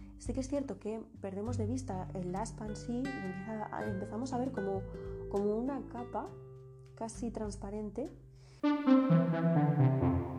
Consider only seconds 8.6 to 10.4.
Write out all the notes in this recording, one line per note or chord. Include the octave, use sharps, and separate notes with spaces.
D4
C4
E3
E3
D3
C3
F2